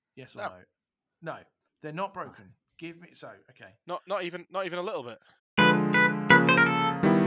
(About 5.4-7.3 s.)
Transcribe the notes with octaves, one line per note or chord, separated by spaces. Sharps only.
D3 F3 G#3 B4
B4
C#3 F3 A#3 B4
C5
A#4
A4
D#3 G3 B3 E4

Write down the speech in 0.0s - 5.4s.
Yes or No. no? No, they're not broken. Give me so okay. Not, not even, not even a little bit.